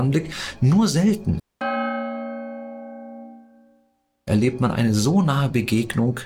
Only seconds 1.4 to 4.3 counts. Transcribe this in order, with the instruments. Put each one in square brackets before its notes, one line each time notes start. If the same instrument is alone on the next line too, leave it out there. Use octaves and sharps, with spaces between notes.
[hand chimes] A#3 D4 C#5 G5 G6